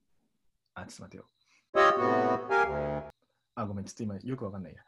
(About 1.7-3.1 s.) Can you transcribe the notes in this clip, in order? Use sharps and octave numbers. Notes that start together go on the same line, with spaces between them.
F4 G4 C#5 D#5 D#6 E6
A2 C3 B3 F#4
G4 A#4 F5 G#5
D2